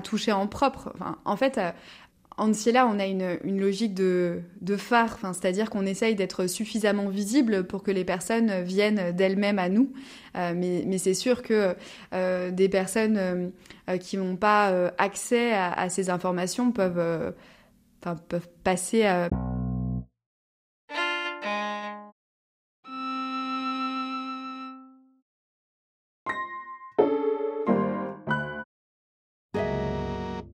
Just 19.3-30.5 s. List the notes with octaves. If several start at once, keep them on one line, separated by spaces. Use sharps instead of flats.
B1
D4 F4
G#3
C4 E6
C6 A#6
C#4 D4 G#4 A4
G#1 G3 A#3 C6
D2 B5 F#6
G1 C#2 F#3 A#3 G#4 D#5 E5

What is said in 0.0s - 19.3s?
toucher en propre. Enfin, en fait, euh, en Ciela, on a une, une logique de, de phare, enfin, c'est-à-dire qu'on essaye d'être suffisamment visible pour que les personnes viennent d'elles-mêmes à nous. Euh, mais, mais c'est sûr que euh, des personnes euh, qui n'ont pas euh, accès à, à, ces informations peuvent euh, enfin, peuvent passer à,